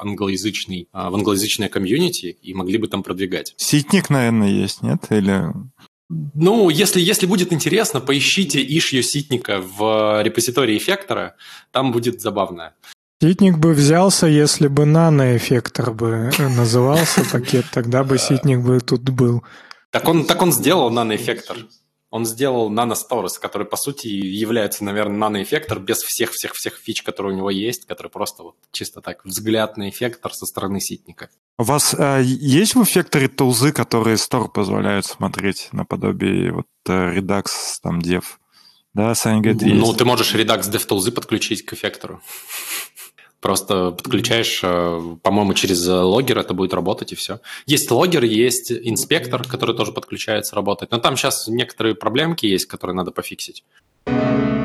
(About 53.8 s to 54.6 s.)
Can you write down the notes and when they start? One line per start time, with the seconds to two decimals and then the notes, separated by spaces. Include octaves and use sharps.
54.07 C#2 B2 G#3 B3
54.18 A3
54.27 G#3
54.36 A3